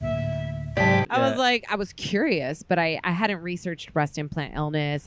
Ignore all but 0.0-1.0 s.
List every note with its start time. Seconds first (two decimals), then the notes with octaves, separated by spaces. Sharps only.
0.01 D2 A2 A#3 E5
0.77 G#2 C3 F#3 G4 D5 F5 A5 B6